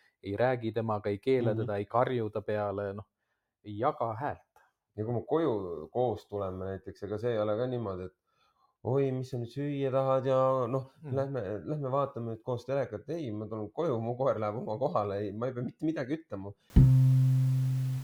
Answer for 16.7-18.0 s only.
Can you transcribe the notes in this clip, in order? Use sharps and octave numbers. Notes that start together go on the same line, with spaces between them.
C3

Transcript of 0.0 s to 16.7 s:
ei räägi temaga, ei keele Mhm. teda, ei karju ta peale, noh, ei jaga häält. ja kui me koju koos tuleme näiteks, ega see ei ole ka niimoodi, et oi, mis sa nüüd süüa tahad ja noh mm., Mhm. lähme, lähme vaatame nüüd koos telekat. ei, ma tulen koju, mu koer läheb oma kohale, ei, ma ei pea mitte midagi ütlema.